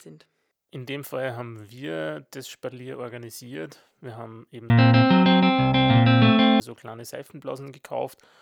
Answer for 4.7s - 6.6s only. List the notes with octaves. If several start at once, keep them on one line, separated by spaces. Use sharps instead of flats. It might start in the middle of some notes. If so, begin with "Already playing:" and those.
Already playing: A#2
C4
C4
F#3
C4
C4
C2
C4
A#2
C4
A3
C4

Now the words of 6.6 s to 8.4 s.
so kleine Seifenblasen gekauft